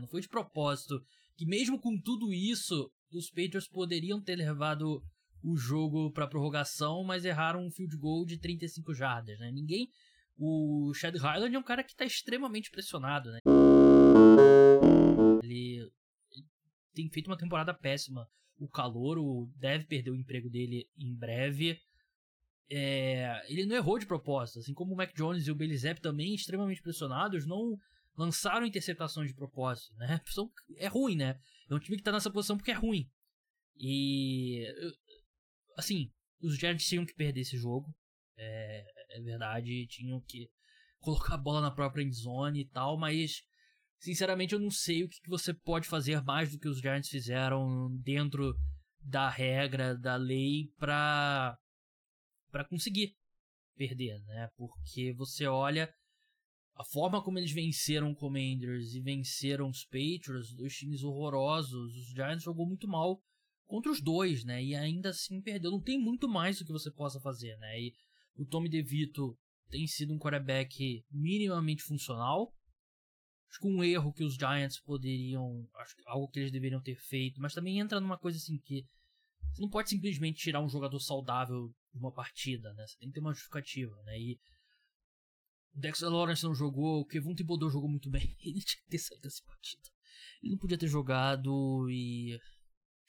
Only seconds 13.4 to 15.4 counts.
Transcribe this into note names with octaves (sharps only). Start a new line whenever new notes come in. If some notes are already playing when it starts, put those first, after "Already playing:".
C#2
A2
C#3
E1
A2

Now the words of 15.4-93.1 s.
Ele, tem feito uma temporada péssima. O calor deve perder o emprego dele em breve. É, ele não errou de propósito, assim como o Mac Jones e o Zapp também extremamente pressionados, não lançaram interceptações de propósito, né? É ruim, né? É um time que tá nessa posição porque é ruim. E assim, os Giants tinham que perder esse jogo. É, é verdade, tinham que colocar a bola na própria endzone e tal, mas sinceramente eu não sei o que você pode fazer mais do que os Giants fizeram dentro da regra, da lei para para conseguir perder, né? Porque você olha a forma como eles venceram o Commanders e venceram os Patriots, dois times horrorosos. Os Giants jogou muito mal contra os dois, né? E ainda assim perdeu. Não tem muito mais do que você possa fazer, né? E o Tommy DeVito tem sido um quarterback minimamente funcional. Acho que um erro que os Giants poderiam. Acho que algo que eles deveriam ter feito. Mas também entra numa coisa assim que. Você não pode simplesmente tirar um jogador saudável de uma partida, né? Você tem que ter uma justificativa, né? E o Dexter Lawrence não jogou, o Kevin Thibodeau jogou muito bem. Ele tinha que ter saído dessa partida. Ele não podia ter jogado e.